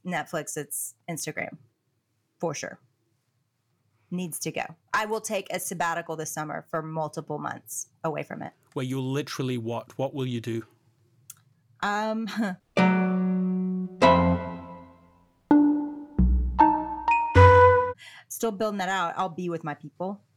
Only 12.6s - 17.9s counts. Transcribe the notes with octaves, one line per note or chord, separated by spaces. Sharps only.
F#3 D5
F2 C5 E5 B5
D4
B1
D#4 A5 A#5
A#5 D#7
F#2 B4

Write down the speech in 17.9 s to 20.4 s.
still building that out. I'll be with my people